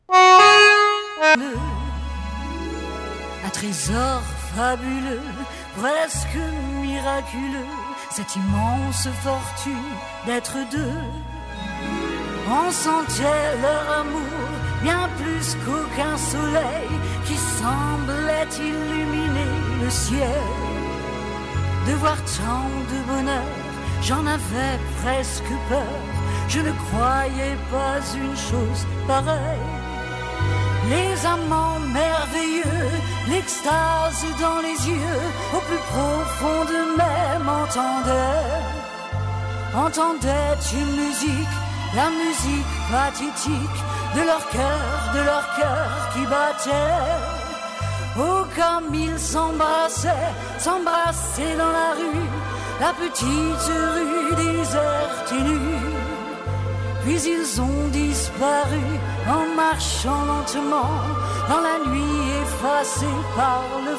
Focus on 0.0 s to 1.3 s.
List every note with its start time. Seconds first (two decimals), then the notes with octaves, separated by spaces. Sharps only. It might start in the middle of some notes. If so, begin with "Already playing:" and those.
0.12 F#4
0.39 G#4
1.20 D#4